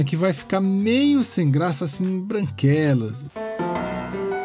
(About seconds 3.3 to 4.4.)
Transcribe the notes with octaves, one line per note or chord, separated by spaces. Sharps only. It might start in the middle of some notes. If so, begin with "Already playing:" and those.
A3
F3
B1
G3
F#5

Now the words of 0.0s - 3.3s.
é que vai ficar meio sem graça assim, branquelas,